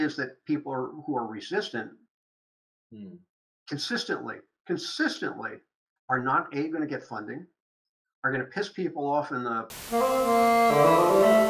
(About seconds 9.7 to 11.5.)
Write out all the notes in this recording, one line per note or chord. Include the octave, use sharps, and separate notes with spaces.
A#3
C4
A#3
D3
E3
F3
G3
A3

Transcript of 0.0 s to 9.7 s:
is that people are, who are resistant hmm. consistently, consistently are not A, going to get funding, are going to piss people off in the